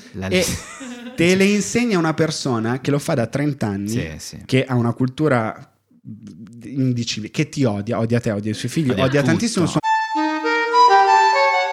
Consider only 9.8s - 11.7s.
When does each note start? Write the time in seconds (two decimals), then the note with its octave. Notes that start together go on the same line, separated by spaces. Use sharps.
9.83 A5
10.15 D#4
10.43 A#4
10.72 B5
10.89 G4
11.06 A5
11.34 C#5
11.52 F#5